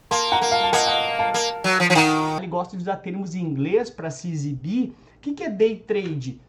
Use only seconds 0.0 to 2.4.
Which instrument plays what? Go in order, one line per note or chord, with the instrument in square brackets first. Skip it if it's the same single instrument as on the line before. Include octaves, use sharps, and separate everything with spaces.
[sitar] A#3 [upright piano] A5 C6
[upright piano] F#5 A#5
[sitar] A#3
[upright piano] F5 A5
A5
[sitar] A#3 [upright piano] D#5 F#5
[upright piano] D#5 F#5
F5 A5
[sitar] A#3
F#3
F3
F3
[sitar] D#3 [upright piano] F#5 A#5